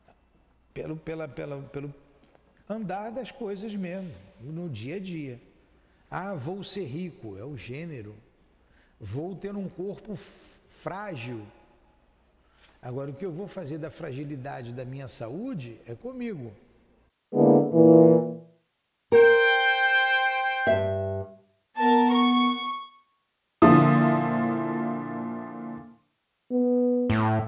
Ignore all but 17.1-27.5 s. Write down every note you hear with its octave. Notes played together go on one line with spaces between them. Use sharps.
D3 G#3 A#3 B3 E4
A#2 E3
A#4 C5 G5
G2 E5
B3 A#4 A5
C#6
A#2 D3 F3 E4 D#6
B3
A2